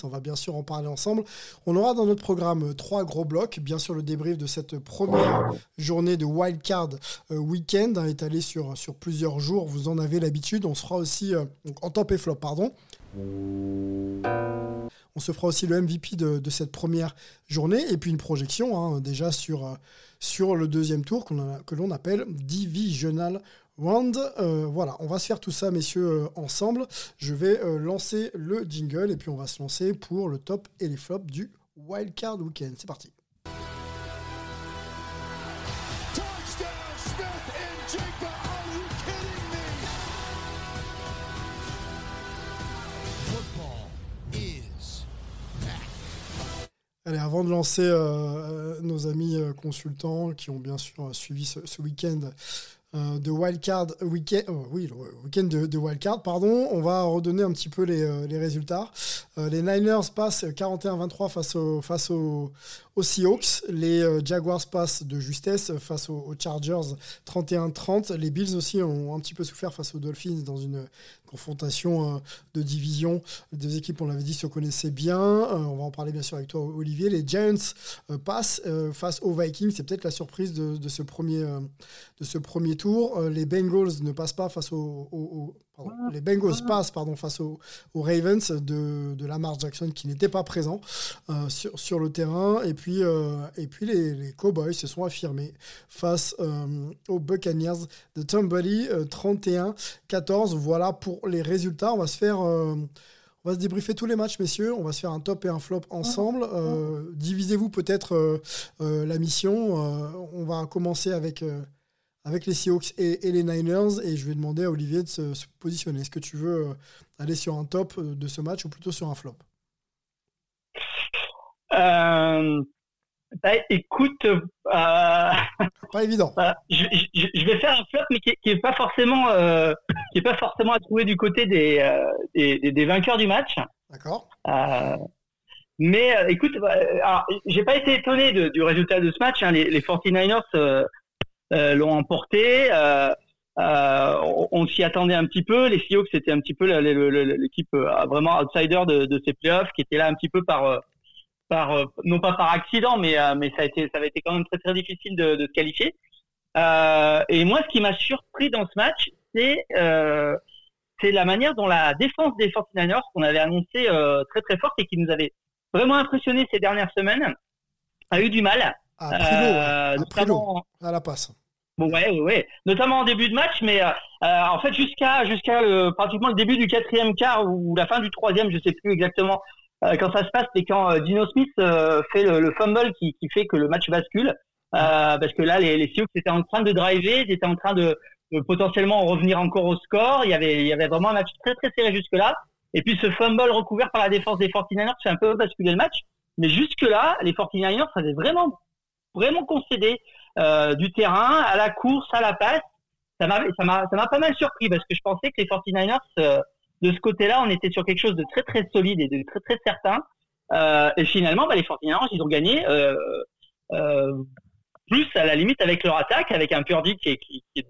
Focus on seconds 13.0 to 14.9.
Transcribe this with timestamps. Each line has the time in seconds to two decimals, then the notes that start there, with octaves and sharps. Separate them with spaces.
13.13 G2
14.24 A#2 B3 G5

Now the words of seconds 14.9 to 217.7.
On se fera aussi le MVP de, cette première journée et puis une projection hein, déjà sur, euh, sur le deuxième tour que l'on appelle Divisional Round. Euh, voilà, on va se faire tout ça, messieurs, euh, ensemble. Je vais lancer le jingle et puis on va se lancer pour le top et les flops du Wildcard Weekend. C'est parti. Allez, avant de lancer euh, euh, nos amis euh, consultants qui ont bien sûr suivi ce, week-end de Wildcard week-end, oh, oui, le week-end de, Wildcard, pardon, on va redonner un petit peu les, euh, les résultats. Euh, les Niners passent 41-23 face, au, face aux, aux Seahawks. Les euh, Jaguars passent de justesse face aux, aux Chargers 31-30. Les Bills aussi ont un petit peu souffert face aux Dolphins dans une confrontation euh, de division. Les équipes, on l'avait dit, se connaissaient bien. Euh, on va en parler bien sûr avec toi, Olivier. Les Giants euh, passent euh, face aux Vikings. C'est peut-être la surprise de, de ce premier, euh, de ce premier tour. Euh, les Bengals ne passent pas face aux, aux- aux- pardon, les Bengals passent pardon face aux, aux Ravens de, de Lamar Jackson qui n'était pas présent euh, sur, sur le terrain. Et puis, euh, et puis les, les Cowboys se sont affirmés face aux Buccaneers de Tom Brady, euh, 31-14. Voilà pour les résultats. On va se faire. on va se débriefer tous les matchs, messieurs. On va se faire un top et un flop ensemble. Euh, Divisez-vous peut-être euh, euh, la mission. On va commencer avec, avec les Seahawks et, et les Niners. Et je vais demander à Olivier de se, se positionner. Est-ce que tu veux euh, aller sur un top euh, de ce match ou plutôt sur un flop? Euh, bah, écoute, euh, Pas évident. euh, je, je- je vais faire un flop, mais qui, est- qui est pas forcément, qui est pas forcément à trouver du côté des, des, vainqueurs du match. D'accord mais écoute, bah, j'ai pas été étonné de- du résultat de ce match. hein. Les, les 49ers euh, euh, l'ont emporté. Euh, euh, on, s'y attendait un petit peu. Les Seahawks, c'était un petit peu l'équipe euh, vraiment outsider de, de ces playoffs, qui était là un petit peu par, euh, par euh, non pas par accident, mais euh, mais ça a été ça avait été quand même très très difficile de, de se qualifier. Euh, et moi, ce qui m'a surpris dans ce match, c'est euh, c'est la manière dont la défense des 49ers, qu'on avait annoncé euh, très très forte et qui nous avait vraiment impressionné ces dernières semaines, a eu du mal. À Prilo, ouais. Euh, notamment, à la passe. bon, ouais, ouais, ouais, notamment en début de match, mais euh, euh, en fait jusqu'à jusqu'à pratiquement le début du quatrième quart ou la fin du troisième, je sais plus exactement euh, quand ça se passe, c'est quand Dino Smith fait le, le fumble qui, qui fait que le match bascule, parce que là les, les Seahawks étaient en train de driver, ils étaient en train de, potentiellement revenir encore au score. Il y avait il y avait vraiment un match très très serré jusque là. Et puis ce fumble recouvert par la défense des 49ers fait un peu basculer le match. Mais jusque là, les 49ers avaient vraiment vraiment concédé du terrain à la course, à la passe. ça m'a ça m'a ça m'a pas mal surpris parce que je pensais que les 49ers euh, de ce côté-là, on était sur quelque chose de très très solide et de très très certain. Euh, et finalement, bah, les 49ers, ils ont gagné euh, euh, plus à la limite avec leur attaque, avec un Purdy qui est, qui, qui est